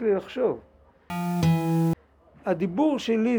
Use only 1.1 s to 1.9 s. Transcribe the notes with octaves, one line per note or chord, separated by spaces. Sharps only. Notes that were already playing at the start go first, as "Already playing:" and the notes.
Already playing: F3
E3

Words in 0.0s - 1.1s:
לי לחשוב.